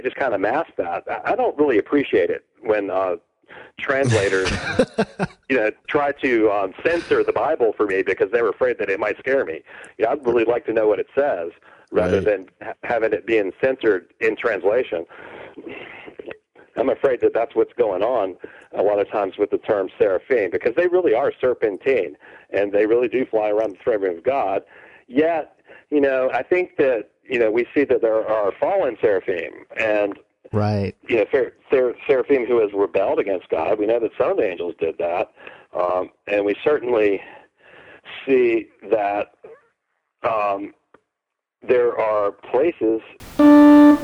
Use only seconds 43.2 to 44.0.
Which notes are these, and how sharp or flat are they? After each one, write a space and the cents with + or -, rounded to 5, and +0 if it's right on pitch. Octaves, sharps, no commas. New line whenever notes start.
D4 +0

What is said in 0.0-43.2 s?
just kind of mask that. I don't really appreciate it when uh, translators, you know, try to um, censor the Bible for me because they're afraid that it might scare me. You know, I'd really like to know what it says rather right. than ha- having it being censored in translation. I'm afraid that that's what's going on a lot of times with the term seraphim because they really are serpentine and they really do fly around the throne of God. Yet, you know, I think that you know we see that there are fallen seraphim and right, you know, ser- ser- seraphim who has rebelled against God. We know that some of the angels did that, um, and we certainly see that um, there are places